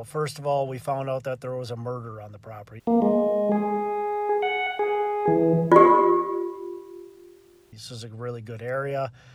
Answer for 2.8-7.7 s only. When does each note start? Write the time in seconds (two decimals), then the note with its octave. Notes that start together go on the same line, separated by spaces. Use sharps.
2.87 A#3
3.02 G#3
3.52 G#4
4.42 F#5
4.79 G#4
5.28 E3
5.72 F4 G4